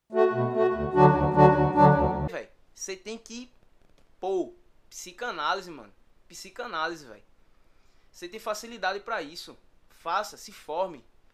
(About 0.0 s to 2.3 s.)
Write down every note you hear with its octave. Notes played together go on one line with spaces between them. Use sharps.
A3 F#4
B2
A3 F#4
D2
D3 F#3 D4 F#4
D2
D3 F#3 D4 F#4
D2
D3 F#3 D4
D2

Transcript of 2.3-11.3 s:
velho, você tem que pô, psicanálise, mano. Psicanálise, velho. Você tem facilidade para isso. Faça, se forme.